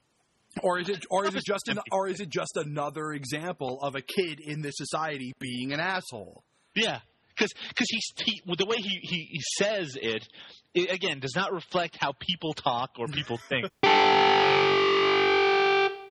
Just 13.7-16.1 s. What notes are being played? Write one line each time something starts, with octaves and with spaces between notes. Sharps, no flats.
G4 A4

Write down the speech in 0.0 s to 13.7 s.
Or is it, or is it just, an, or is it just another example of a kid in this society being an asshole? Yeah, because because he's he, the way he, he, he says it, it again does not reflect how people talk or people think.